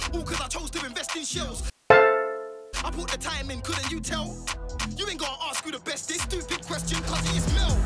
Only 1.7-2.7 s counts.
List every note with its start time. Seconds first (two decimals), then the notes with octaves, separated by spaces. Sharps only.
1.90 A4 C5 E5 F5 A5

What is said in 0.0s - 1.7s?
All cause I chose to invest in shells.